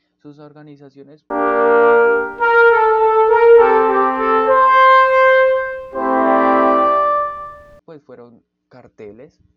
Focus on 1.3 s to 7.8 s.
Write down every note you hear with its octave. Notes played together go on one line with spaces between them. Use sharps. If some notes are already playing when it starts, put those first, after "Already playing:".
Already playing: A#3 D4 G4
A#4
A#4
A4
A4
A#4
C4 G4 A4
G4
A4
C5
A3 C4 E4 G4 C5
D5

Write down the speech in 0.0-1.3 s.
Sus organizaciones